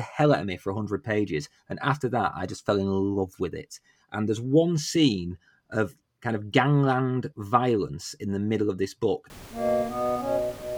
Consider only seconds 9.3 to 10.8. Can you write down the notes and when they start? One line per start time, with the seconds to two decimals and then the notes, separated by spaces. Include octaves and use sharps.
9.52 B2 A#3
9.85 B2 B3
10.19 B2 C#4
10.53 B2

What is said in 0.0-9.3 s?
hell out of me for 100 pages. And after that, I just fell in love with it. And there's one scene of kind of gangland violence in the middle of this book